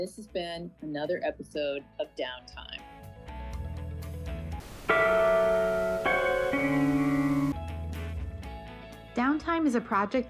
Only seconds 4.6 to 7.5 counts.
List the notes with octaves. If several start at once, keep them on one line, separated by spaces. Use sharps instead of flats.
F#3 A4 A#4 E5 D6
F#4 C5 C#5 F#5
D3 C#4